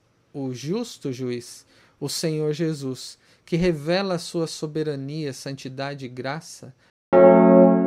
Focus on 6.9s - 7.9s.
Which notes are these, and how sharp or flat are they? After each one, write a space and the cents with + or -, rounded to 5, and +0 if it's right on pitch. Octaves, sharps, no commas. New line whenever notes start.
F#3 -35 A3 +10 C#4 -25